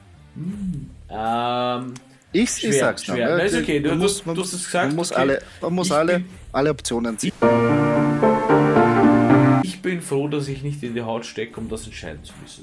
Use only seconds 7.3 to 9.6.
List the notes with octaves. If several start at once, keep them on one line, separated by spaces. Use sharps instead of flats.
A#2 A#4 D5
D3
D3
A3 A4 C5
D3 G4 A#4
A#2 F4 A4
G4
A#2 D4 F4
C3 D4 F4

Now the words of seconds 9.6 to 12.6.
Ich bin froh, dass ich nicht in die Haut stecke, um das entscheiden zu müssen.